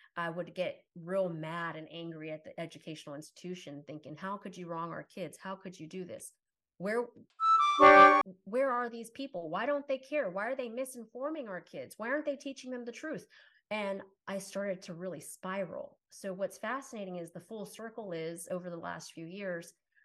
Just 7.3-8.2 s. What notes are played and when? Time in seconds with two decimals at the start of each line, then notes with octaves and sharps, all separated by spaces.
7.40 E6
7.59 D6
7.78 D4 G4 C#5 C#6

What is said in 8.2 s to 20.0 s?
where are these people? Why don't they care? Why are they misinforming our kids? Why aren't they teaching them the truth? And I started to really spiral. So what's fascinating is the full circle is over the last few years,